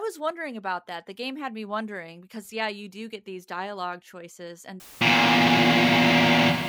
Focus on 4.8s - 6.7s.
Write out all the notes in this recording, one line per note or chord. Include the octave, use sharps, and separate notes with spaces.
E2 A#2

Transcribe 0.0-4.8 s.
was wondering about that. The game had me wondering because, yeah, you do get these dialogue choices and